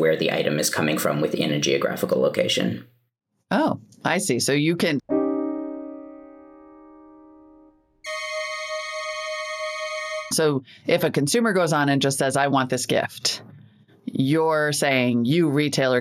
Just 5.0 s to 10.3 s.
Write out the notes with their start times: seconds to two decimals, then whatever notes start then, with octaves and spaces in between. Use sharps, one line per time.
5.09 C#4 D#4 G4
8.04 D#5 C#6 C7 C#7